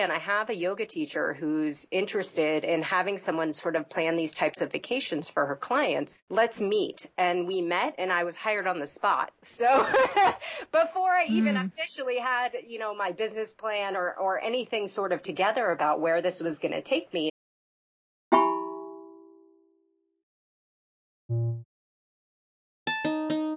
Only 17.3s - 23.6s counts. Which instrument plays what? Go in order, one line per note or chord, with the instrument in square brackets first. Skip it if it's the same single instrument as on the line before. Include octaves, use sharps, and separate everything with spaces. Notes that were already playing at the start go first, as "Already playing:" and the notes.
[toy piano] E4 G4 E5 G#5 B5 C#6
[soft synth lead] A#2
[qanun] A5
D#4
D#4